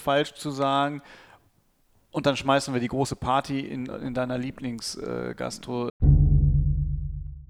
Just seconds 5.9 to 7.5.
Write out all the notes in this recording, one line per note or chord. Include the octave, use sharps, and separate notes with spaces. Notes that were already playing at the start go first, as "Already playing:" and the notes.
F1 C#2 D3